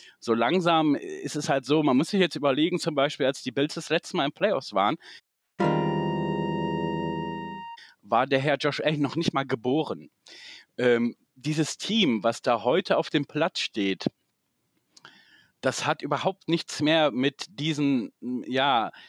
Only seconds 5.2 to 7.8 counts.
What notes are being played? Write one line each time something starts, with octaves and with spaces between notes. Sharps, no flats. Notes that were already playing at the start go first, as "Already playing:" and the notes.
E2 D#3 G3 G#3 C4 F4 A#5